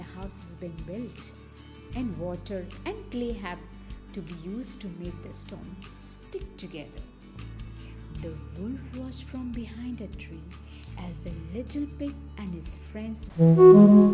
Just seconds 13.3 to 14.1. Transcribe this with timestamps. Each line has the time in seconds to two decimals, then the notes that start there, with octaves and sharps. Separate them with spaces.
13.38 E3
13.58 F#4
13.73 G#3
13.87 G#3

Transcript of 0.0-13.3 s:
house is being built, and water and clay have to be used to make the stone stick together. The wolf watched from behind a tree as the little pig and his friends